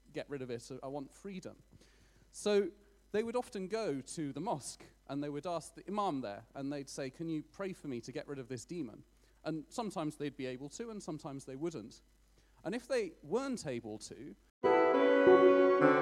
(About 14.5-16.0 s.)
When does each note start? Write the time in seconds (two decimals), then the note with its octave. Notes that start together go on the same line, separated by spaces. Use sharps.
14.64 B3 E4 G4 A4 B4
14.94 C#4 B4
15.27 F#4
15.81 D3 C4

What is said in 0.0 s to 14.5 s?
get rid of it, I want freedom. So they would often go to the mosque and they would ask the imam there, and they'd say, Can you pray for me to get rid of this demon? And sometimes they'd be able to, and sometimes they wouldn't. And if they weren't able to,